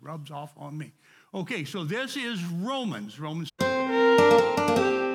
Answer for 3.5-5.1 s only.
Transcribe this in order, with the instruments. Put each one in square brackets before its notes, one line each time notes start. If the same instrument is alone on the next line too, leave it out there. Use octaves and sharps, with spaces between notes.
[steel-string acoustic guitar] C4 [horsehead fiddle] C5
[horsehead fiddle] A#4
[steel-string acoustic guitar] D4
A#3
C4
D4
A#3
[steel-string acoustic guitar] C4 [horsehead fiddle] G4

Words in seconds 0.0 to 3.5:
rubs off on me. Okay, so this is Romans, Romans